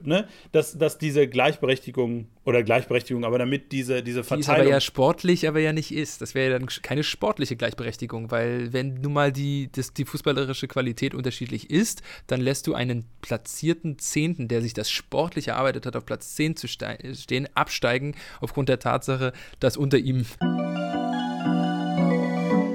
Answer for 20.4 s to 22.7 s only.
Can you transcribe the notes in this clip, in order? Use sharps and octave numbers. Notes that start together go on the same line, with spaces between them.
F3 B3 D4 F#5
D5
F5
F3 B3 D4 F#5
G#5
F#5
F5
F3 B3 D4 F#5
F#5
F#5
F3 B3 D4 C#5
B4
B4
D5
F#3 A3 C#4 B4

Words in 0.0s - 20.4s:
ne, dass, dass diese Gleichberechtigung oder Gleichberechtigung, aber damit diese, diese Verteilung. Die aber ja sportlich, aber ja nicht ist. Das wäre ja dann keine sportliche Gleichberechtigung, weil wenn nun mal die, das, die fußballerische Qualität unterschiedlich ist, dann lässt du einen platzierten Zehnten, der sich das sportlich erarbeitet hat, auf Platz 10 zu stehen, absteigen, aufgrund der Tatsache, dass unter ihm